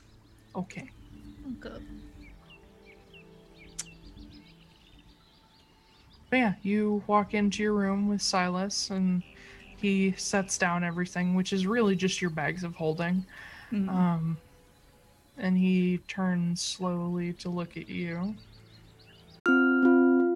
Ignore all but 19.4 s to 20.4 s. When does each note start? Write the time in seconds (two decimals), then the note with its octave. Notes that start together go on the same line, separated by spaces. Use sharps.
19.46 C4 F4 F6
19.83 C4 F4
20.20 F4